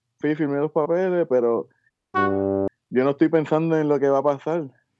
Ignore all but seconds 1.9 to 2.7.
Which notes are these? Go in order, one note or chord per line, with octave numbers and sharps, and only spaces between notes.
G2 F#4